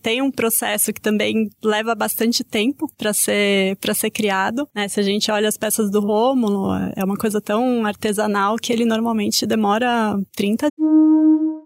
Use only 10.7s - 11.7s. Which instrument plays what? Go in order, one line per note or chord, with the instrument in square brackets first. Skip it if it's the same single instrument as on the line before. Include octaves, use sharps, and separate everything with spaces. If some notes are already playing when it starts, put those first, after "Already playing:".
[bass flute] D#4